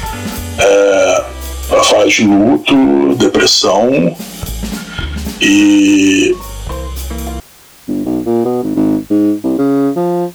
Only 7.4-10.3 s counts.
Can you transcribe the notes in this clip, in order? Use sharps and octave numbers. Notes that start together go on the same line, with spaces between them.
G1
B1
A#2
B2
G#1
G#1
G#2
C2
C#3
F3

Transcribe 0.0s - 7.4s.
É, pra falar de luto, depressão e.